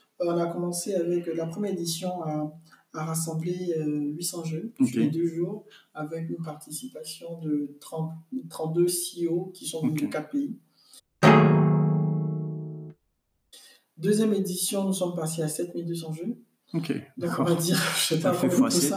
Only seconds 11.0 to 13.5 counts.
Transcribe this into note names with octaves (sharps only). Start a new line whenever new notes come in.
D#3 F#3 A3 A#3 G#4